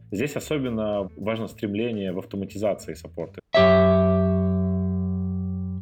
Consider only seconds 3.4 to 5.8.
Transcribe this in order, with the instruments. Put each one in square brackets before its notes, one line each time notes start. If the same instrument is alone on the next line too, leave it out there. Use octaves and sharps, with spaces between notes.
[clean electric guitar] F#2 G4 C#5 E5